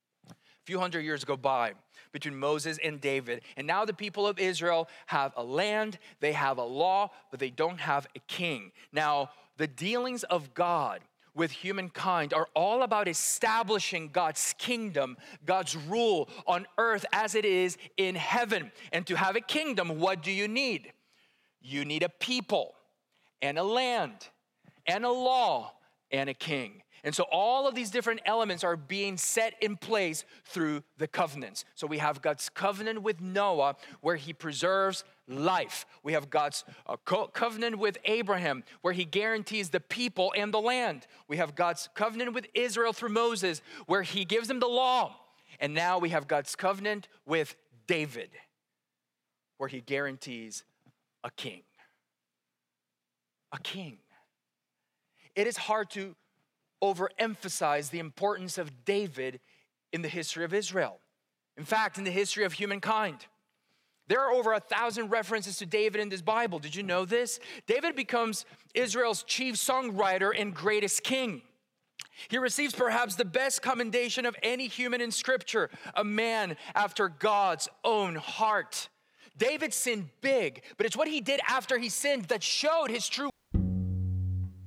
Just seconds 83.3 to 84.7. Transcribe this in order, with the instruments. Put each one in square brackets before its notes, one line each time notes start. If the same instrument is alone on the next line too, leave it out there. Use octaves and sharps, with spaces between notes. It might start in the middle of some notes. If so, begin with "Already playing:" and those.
[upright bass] F#2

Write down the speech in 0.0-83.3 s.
A few hundred years go by between Moses and David. And now the people of Israel have a land, they have a law, but they don't have a king. Now, the dealings of God with humankind are all about establishing God's kingdom, God's rule on earth as it is in heaven. And to have a kingdom, what do you need? You need a people and a land and a law and a king. And so all of these different elements are being set in place through the covenants. So we have God's covenant with Noah, where he preserves life. We have God's uh, covenant with Abraham, where he guarantees the people and the land. We have God's covenant with Israel through Moses, where he gives them the law. And now we have God's covenant with David, where he guarantees a king. A king. It is hard to overemphasize the importance of David in the history of Israel. In fact, in the history of humankind. There are over a thousand references to David in this Bible. Did you know this? David becomes Israel's chief songwriter and greatest king. He receives perhaps the best commendation of any human in Scripture, a man after God's own heart. David sinned big, but it's what he did after he sinned that showed his true